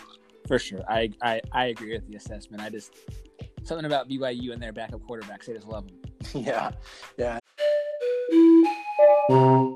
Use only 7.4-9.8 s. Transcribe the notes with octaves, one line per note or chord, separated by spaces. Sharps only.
D5
B4
E4
G#5
D5
C3 A#5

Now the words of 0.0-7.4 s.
For sure, I, I I agree with the assessment. I just something about BYU and their backup quarterbacks. I just love them. Yeah, yeah.